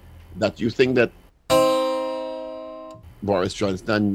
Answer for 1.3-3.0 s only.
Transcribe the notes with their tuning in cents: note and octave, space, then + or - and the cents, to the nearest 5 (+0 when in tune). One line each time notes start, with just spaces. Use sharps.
C4 +0 D#4 +35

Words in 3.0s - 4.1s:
Boris Johnson and